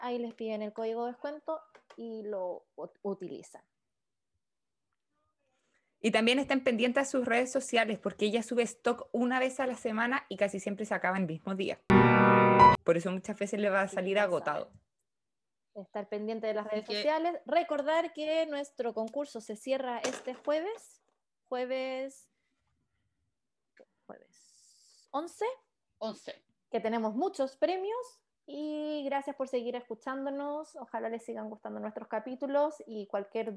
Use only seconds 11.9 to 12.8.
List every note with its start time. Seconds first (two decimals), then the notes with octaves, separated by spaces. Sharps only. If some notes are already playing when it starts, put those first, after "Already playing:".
Already playing: B2 G3 A#3
12.59 B5